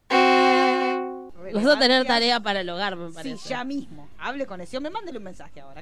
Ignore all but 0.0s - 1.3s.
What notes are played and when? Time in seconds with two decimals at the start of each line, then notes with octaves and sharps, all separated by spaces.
0.11 C4 F#4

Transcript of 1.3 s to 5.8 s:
Vas a tener tarea para el hogar, me Sí, parece. ya mismo. Hable con ese hombre, mándele un mensaje ahora.